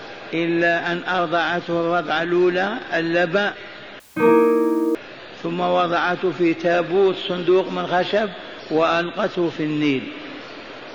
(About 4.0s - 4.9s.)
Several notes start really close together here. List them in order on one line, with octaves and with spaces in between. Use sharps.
D#4 A#3 A#4 E4